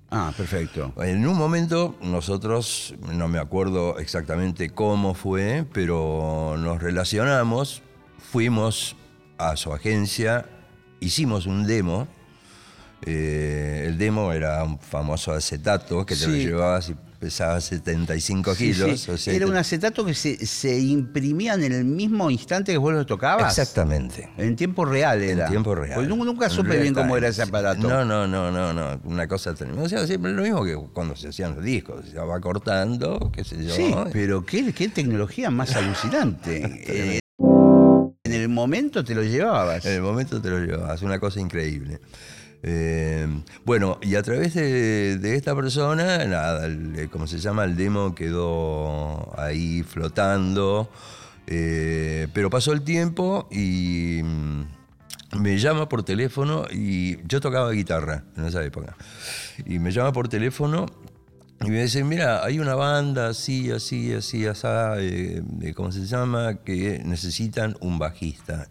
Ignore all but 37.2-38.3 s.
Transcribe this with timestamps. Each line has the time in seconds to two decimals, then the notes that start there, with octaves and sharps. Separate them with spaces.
37.41 G2 E3 G3 C4